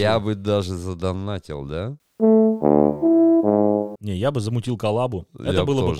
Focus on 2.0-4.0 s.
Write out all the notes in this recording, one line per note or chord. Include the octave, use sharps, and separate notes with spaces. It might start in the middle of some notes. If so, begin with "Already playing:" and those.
A3
D2
E4
G#2